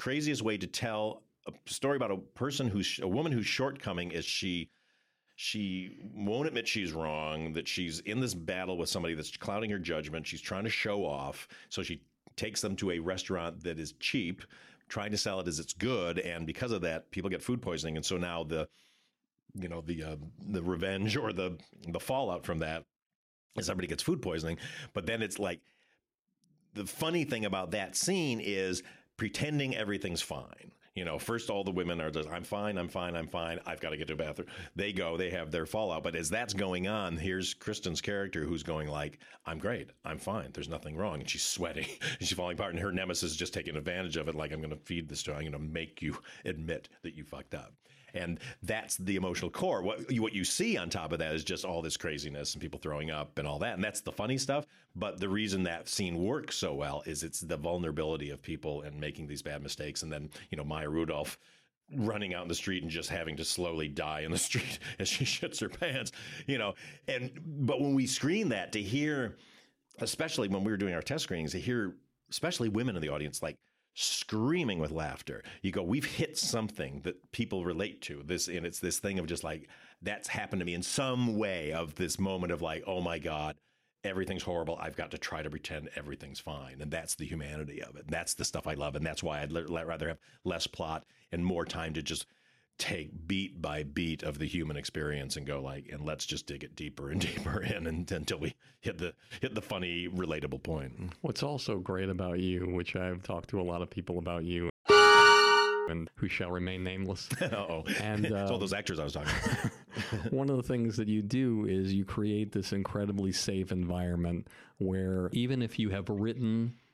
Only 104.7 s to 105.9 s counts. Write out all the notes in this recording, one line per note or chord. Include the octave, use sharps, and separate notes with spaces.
G#4 A#5 D6 F6 F#6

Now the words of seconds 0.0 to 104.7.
craziest way to tell a story about a person who's a woman whose shortcoming is she she won't admit she's wrong, that she's in this battle with somebody that's clouding her judgment. She's trying to show off. So she takes them to a restaurant that is cheap, trying to sell it as it's good. And because of that, people get food poisoning. And so now the, you know, the, uh, the revenge or the, the fallout from that is somebody gets food poisoning. But then it's like, the funny thing about that scene is pretending everything's fine. You know, first all the women are just, I'm fine, I'm fine, I'm fine. I've got to get to the bathroom. They go, they have their fallout. But as that's going on, here's Kristen's character who's going like, I'm great, I'm fine, there's nothing wrong. And she's sweating, and she's falling apart. And her nemesis is just taking advantage of it. Like, I'm going to feed this to. I'm going to make you admit that you fucked up. And that's the emotional core. What you, what you see on top of that is just all this craziness and people throwing up and all that. And that's the funny stuff. But the reason that scene works so well is it's the vulnerability of people and making these bad mistakes. And then, you know, Maya Rudolph running out in the street and just having to slowly die in the street as she shits her pants, you know. And but when we screen that to hear, especially when we were doing our test screenings, to hear especially women in the audience like screaming with laughter. You go, we've hit something that people relate to. This and it's this thing of just like that's happened to me in some way of this moment of like, oh my God, everything's horrible. I've got to try to pretend everything's fine. And that's the humanity of it. And That's the stuff I love. And that's why I'd l- rather have less plot and more time to just take beat by beat of the human experience and go like and let's just dig it deeper and deeper in and, until we hit the hit the funny relatable point. What's also great about you, which I've talked to a lot of people about you